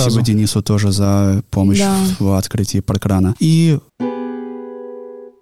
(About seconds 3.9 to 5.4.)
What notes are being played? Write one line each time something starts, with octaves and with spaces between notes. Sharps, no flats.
B3 G4 G#4 B4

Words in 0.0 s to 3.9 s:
сразу. Спасибо Денису тоже за помощь в открытии паркрана. И